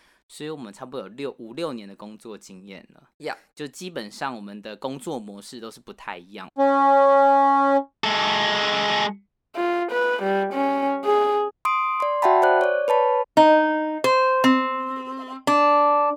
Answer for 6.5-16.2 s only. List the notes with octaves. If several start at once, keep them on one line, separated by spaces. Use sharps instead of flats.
C#4
G#3 A4
F4
B4
G3
C#4
G#4
C6 D#6 D7
D5 C6
F#4 E5 F#5 G5 A5 B5
C5 D5 F#6
C#5 D5
B4 C#5 A5 B5
D#4
C5
C4
D4